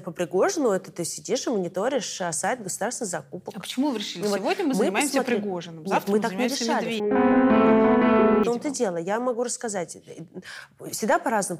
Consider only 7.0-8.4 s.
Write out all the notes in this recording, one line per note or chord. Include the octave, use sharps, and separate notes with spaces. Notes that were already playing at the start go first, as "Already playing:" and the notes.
Already playing: G#3
C4
B3
C4
A3
A3
B3
A3
G#3